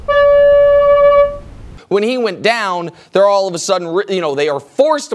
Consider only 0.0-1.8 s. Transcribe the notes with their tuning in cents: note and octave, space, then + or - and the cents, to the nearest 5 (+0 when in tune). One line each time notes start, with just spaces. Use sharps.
D5 -40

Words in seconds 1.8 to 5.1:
When he went down, they're all of a sudden, you know, they are forced to